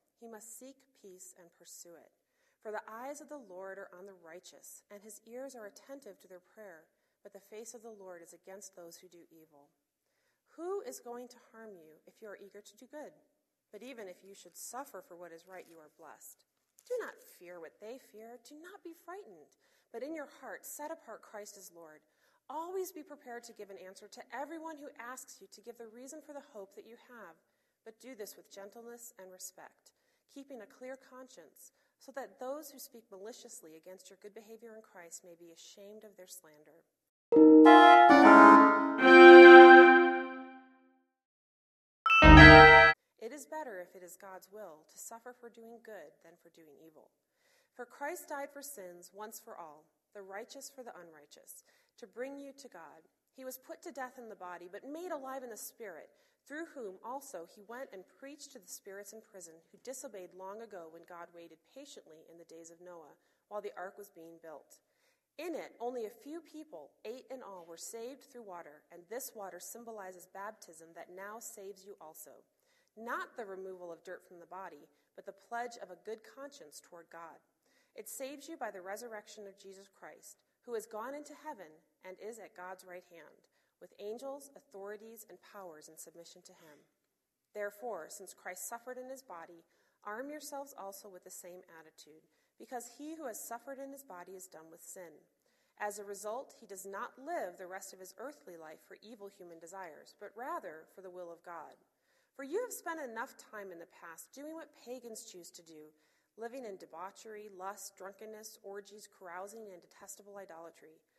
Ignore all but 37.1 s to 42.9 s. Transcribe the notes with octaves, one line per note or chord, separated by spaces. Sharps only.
D#4 A#4
F4 E5 F5 G#5
C#4 E4 D5 F#5
G#3 A3 D#4 F6 A6
C4 F4 G5
E6 E7
G1 D2 D#4
A#4 E5 G5 G#6 B6